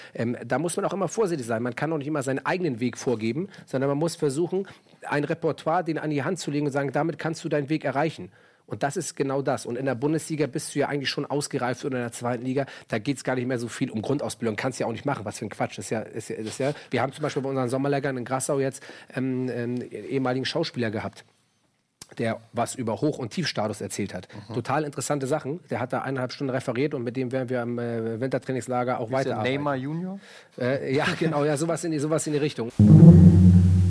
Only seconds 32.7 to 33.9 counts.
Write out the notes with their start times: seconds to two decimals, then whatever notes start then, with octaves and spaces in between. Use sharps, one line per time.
32.80 G#2
32.90 D#3
33.00 F3
33.10 F#2